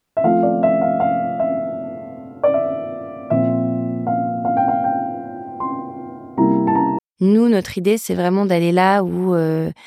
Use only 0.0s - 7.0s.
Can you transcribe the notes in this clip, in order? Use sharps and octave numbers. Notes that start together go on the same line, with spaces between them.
E5
F3 A3 C4 F5
D5
E5
F5
F5
E5
D5
E5
A#2 F3 C4 E5
F5
F5
G5
F5
G5
C6
C3 G3 A#3 E4 A#5
A5
A#5